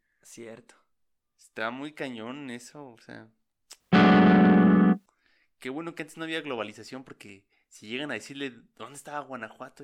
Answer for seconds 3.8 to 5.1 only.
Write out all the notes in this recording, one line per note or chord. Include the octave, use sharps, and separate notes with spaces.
F#3 G#3 A3 B3 D4